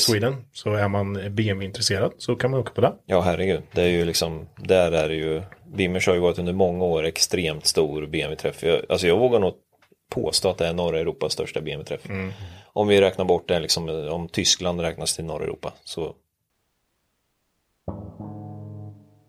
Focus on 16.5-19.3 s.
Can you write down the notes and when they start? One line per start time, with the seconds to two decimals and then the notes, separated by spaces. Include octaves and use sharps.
17.87 E2 G#2 F#3
18.19 G#2 D3